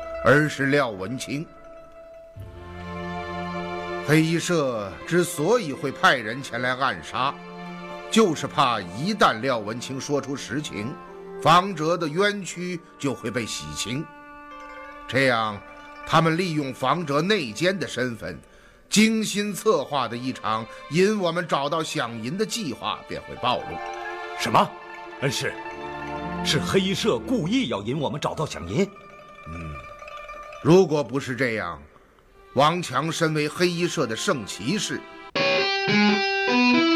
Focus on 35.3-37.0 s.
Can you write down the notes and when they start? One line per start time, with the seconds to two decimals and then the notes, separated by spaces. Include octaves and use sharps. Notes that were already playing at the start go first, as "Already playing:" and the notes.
35.36 G4 C#5
35.58 G4
35.89 G#3
36.09 G4
36.48 B3 B4
36.74 E4